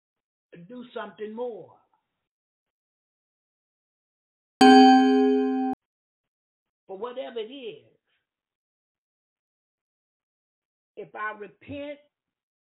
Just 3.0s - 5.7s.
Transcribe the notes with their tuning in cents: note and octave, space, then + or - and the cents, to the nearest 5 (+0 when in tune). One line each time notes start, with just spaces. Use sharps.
C4 +0 G#4 +0 G5 -25